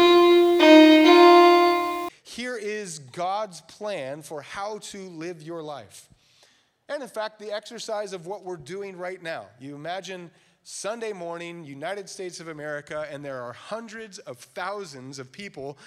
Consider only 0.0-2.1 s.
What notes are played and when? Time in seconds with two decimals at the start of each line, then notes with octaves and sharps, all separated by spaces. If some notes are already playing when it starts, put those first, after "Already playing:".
Already playing: F4
0.60 D#4
1.05 F4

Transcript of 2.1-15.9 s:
here is God's plan for how to live your life. And in fact, the exercise of what we're doing right now. You imagine Sunday morning, United States of America, and there are hundreds of thousands of people